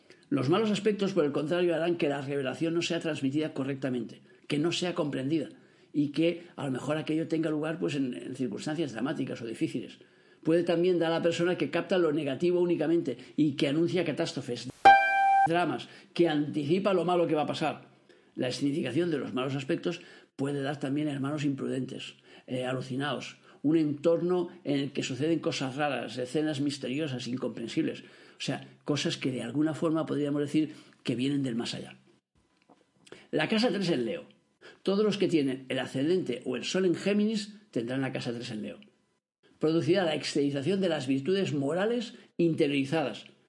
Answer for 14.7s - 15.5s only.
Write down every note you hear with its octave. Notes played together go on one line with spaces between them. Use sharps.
G5